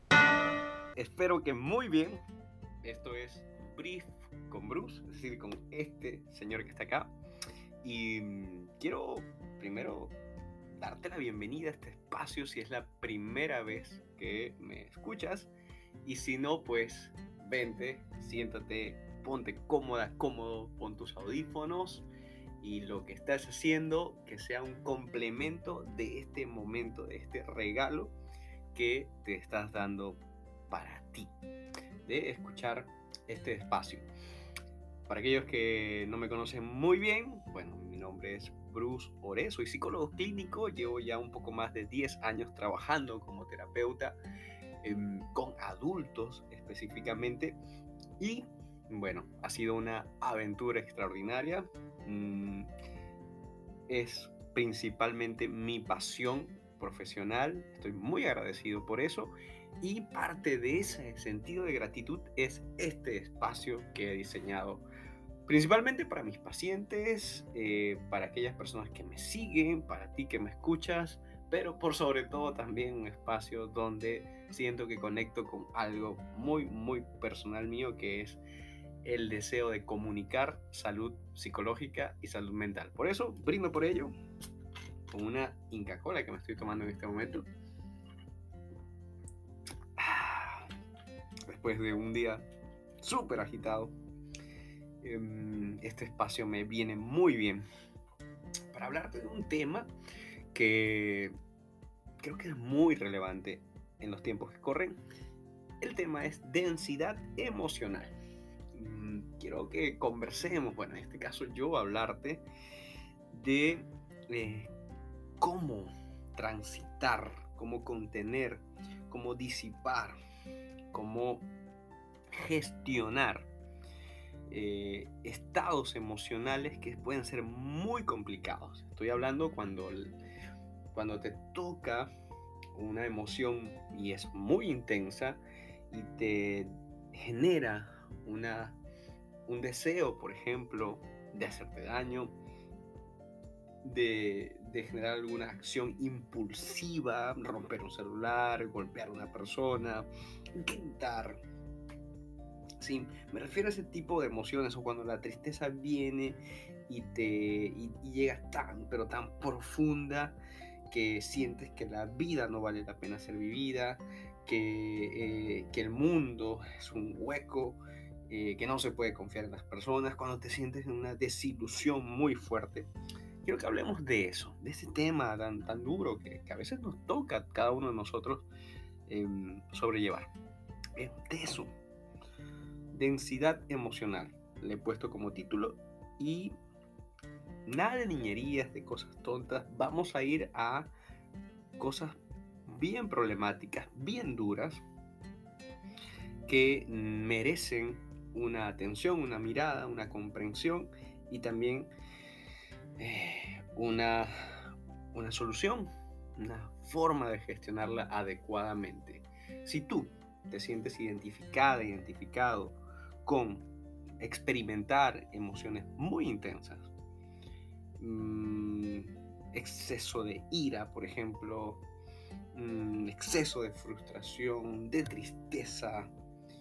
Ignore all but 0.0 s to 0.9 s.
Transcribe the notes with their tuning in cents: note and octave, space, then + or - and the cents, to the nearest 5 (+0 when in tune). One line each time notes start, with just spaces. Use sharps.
D4 +0 D#5 +40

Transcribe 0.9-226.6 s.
Espero que muy bien. Esto es Brief con Bruce, es decir, con este señor que está acá. Y mm, quiero primero darte la bienvenida a este espacio si es la primera vez que me escuchas. Y si no, pues vente, siéntate, ponte cómoda, cómodo, pon tus audífonos y lo que estás haciendo que sea un complemento de este momento, de este regalo que te estás dando para ti, de escuchar este espacio. Para aquellos que no me conocen muy bien, bueno, mi nombre es Bruce Ore, soy psicólogo clínico, llevo ya un poco más de 10 años trabajando como terapeuta em, con adultos específicamente y bueno, ha sido una aventura extraordinaria. Mm, es principalmente mi pasión profesional, estoy muy agradecido por eso y parte de ese sentido de gratitud es este espacio que he diseñado principalmente para mis pacientes, eh, para aquellas personas que me siguen, para ti que me escuchas, pero por sobre todo también un espacio donde siento que conecto con algo muy, muy personal mío que es el deseo de comunicar salud psicológica y salud mental. Por eso brindo por ello con una Inca Cola que me estoy tomando en este momento. Después de un día súper agitado, em, este espacio me viene muy bien para hablarte de un tema que creo que es muy relevante en los tiempos que corren. El tema es densidad emocional. Mm, quiero que conversemos, bueno, en este caso yo hablarte de eh, cómo transitar, cómo contener, cómo disipar, cómo gestionar eh, estados emocionales que pueden ser muy complicados. Estoy hablando cuando, cuando te toca una emoción y es muy intensa y te genera una, un deseo, por ejemplo, de hacerte daño, de, generar alguna acción impulsiva, romper un celular, golpear a una persona, gritar. Sí, me refiero a ese tipo de emociones o cuando la tristeza viene y te y, llega tan, pero tan profunda que sientes que la vida no vale la pena ser vivida, que, eh, que el mundo es un hueco, eh, que no se puede confiar en las personas, cuando te sientes en una desilusión muy fuerte quiero que hablemos de eso, de ese tema tan, tan duro que, a veces nos toca cada uno de nosotros em, sobrellevar. de eso, densidad emocional, le he puesto como título y nada de niñerías, de cosas tontas, vamos a ir a cosas bien problemáticas, bien duras, que merecen una atención, una mirada, una comprensión y también eh, una, una solución, una forma de gestionarla adecuadamente. Si tú te sientes identificada, identificado con experimentar emociones muy intensas, mm, exceso de ira, por ejemplo, mm, exceso de frustración, de tristeza,